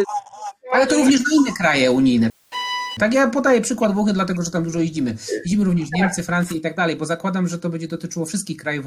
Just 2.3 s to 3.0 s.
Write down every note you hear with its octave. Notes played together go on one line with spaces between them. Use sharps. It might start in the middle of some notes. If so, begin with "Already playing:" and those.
B5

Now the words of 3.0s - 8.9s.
Tak, ja podaję przykład Włochy, dlatego że tam dużo jeździmy. Jeździmy również Niemcy, Francję i tak dalej, bo zakładam, że to będzie dotyczyło wszystkich krajów